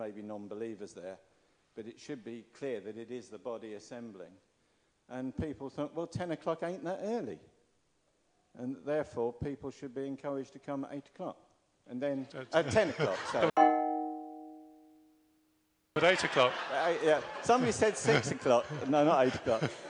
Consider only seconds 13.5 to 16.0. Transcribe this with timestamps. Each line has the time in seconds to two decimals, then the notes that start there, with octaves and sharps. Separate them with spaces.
13.57 D#4 A#4 D#5 F#5 G5 C6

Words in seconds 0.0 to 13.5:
may be non believers there, but it should be clear that it is the body assembling. And people thought, well, 10 o'clock ain't that early. And therefore, people should be encouraged to come at 8 o'clock. And then, Uh, at 10 o'clock, sorry.